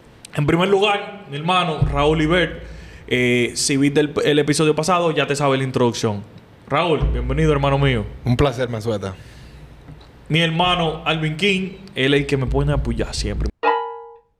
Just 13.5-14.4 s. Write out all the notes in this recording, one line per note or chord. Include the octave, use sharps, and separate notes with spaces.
A#4 G#5 A5 B5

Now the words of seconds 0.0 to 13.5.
En primer lugar, mi hermano Raúl Ibert. Eh, si viste el, el, episodio pasado, ya te sabe la introducción. Raúl, bienvenido, hermano mío. Un placer, Mansueta. Mi hermano Alvin King, él es el que me pone a apoyar siempre.